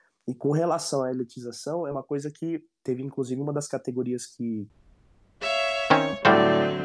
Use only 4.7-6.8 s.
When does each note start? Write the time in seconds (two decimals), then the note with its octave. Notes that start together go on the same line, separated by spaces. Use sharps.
5.40 C#5 E5 F5
5.90 D#3 C4 C#4 C#5
6.25 A2 D3 F#3 G3 C4 F#4 C5 D5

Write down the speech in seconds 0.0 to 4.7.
E com relação à elitização, é uma coisa que teve inclusive uma das categorias que,